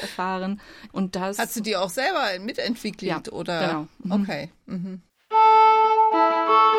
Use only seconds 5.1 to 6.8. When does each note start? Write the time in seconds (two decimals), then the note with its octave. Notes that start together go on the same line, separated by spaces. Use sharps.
5.33 A4 A5
6.12 E4
6.47 A4 C#6